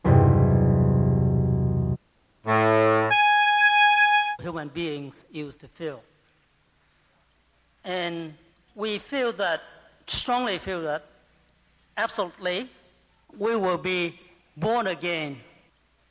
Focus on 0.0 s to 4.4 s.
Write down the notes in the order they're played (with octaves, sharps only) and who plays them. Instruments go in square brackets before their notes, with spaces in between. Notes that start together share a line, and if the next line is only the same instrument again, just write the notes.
[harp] B1 E2 G2 C3
[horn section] A2
G#5